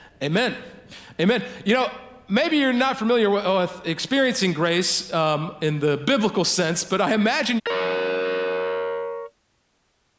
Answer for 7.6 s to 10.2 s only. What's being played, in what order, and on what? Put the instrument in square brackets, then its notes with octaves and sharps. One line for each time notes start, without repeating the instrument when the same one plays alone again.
[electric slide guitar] A#4 C#5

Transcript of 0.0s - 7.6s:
Amen. Amen. You know, maybe you're not familiar with, experiencing grace um, in the biblical sense, but I imagine